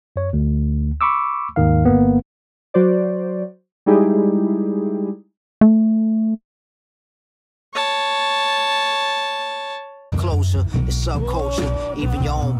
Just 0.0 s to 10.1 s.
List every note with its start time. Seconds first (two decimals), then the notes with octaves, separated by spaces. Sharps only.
0.16 F#2 C#5
0.33 D2
1.01 B5 C#6 D6 E6
1.56 D#2 G#2 D#3 F5
1.85 G1 A#3 B3
2.74 F#3 F#4 C5 D5
3.86 G3 G#3 D#4 E4 G4 G#4
5.61 A3
7.74 C#5 A5